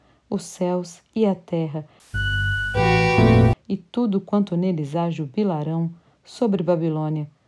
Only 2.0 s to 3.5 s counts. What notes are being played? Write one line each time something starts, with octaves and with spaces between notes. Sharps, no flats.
G1 F#6
A1 A2 E3 F#4 G4 B4
G#1 F2 A#2 A3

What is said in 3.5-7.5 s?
e tudo quanto neles há jubilarão sobre Babilônia,